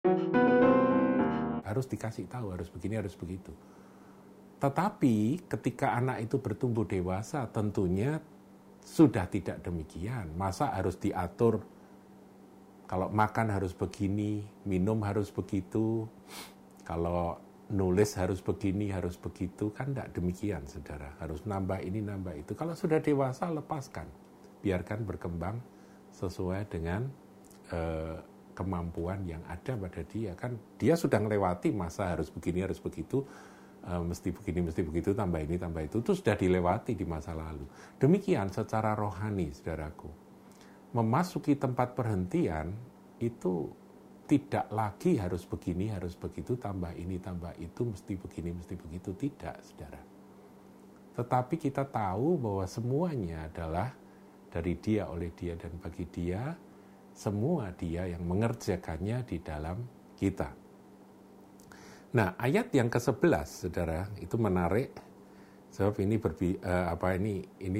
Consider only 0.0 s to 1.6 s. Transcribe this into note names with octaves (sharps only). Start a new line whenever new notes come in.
E3 F#3 F#4
C3 B3 B4
B3 B4
C2 C4 C5
C2
D#2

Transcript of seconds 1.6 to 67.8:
harus dikasih tahu, harus begini, harus begitu. Tetapi ketika anak itu bertumbuh dewasa, tentunya sudah tidak demikian. Masa harus diatur kalau makan harus begini, minum harus begitu, kalau nulis harus begini, harus begitu, kan tidak demikian, saudara. Harus nambah ini, nambah itu. Kalau sudah dewasa, lepaskan. Biarkan berkembang sesuai dengan uh, kemampuan yang ada pada dia. Kan dia sudah melewati masa harus begini, harus begitu, uh, mesti begini, mesti begitu, tambah ini, tambah itu. Itu sudah dilewati di masa lalu. Demikian secara rohani, saudaraku memasuki tempat perhentian itu tidak lagi harus begini, harus begitu, tambah ini, tambah itu, mesti begini, mesti begitu. Tidak, saudara. Tetapi kita tahu bahwa semuanya adalah dari dia, oleh dia, dan bagi dia, semua dia yang mengerjakannya di dalam kita. Nah, ayat yang ke-11, saudara, itu menarik. Sebab ini berbi, uh, apa ini ini